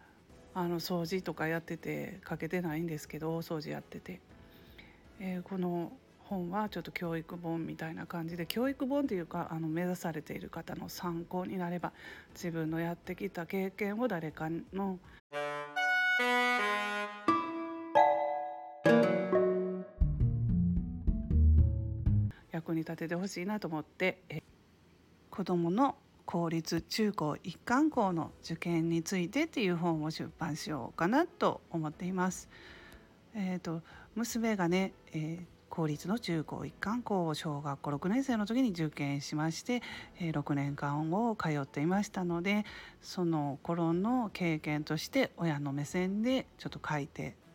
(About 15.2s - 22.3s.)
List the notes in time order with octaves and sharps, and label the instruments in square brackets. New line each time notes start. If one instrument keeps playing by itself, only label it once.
[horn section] D3
F#5
B3
G#3
[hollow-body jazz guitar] E4 [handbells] D6
[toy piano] D5 F5 F#5 [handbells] G#5 A5
[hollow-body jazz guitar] E3 A#3 [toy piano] D5
[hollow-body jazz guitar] F#3
[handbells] F#4 D#5
[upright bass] D3
A#2
F2
B3
A3
D#2
A2
G#2